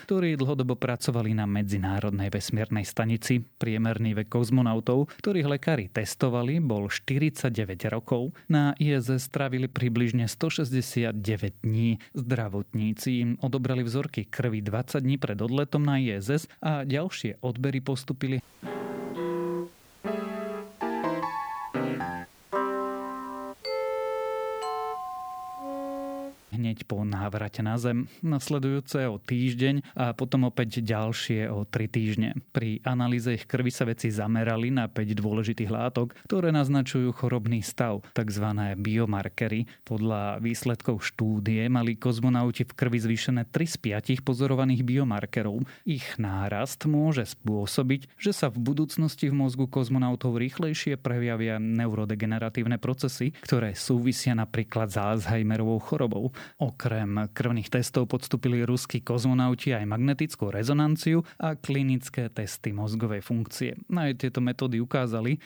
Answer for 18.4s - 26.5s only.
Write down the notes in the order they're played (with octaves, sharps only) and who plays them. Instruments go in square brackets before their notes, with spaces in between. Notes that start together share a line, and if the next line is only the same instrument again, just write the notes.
[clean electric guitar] B1 E2 C3 G3 G#4
F3 B4
[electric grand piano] G3 A3 G#4 E5
A#3 E4 G4 G#5 A5
E3 D#4 E4 C5 A#5 C6
G#5 A5 B5 C#6
C3 D#3 B3 C#4 D#4
F2 G5 A5 G#6
[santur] G3 C4
[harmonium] A4 [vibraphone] C5
[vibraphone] F#5 C6
[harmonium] C#4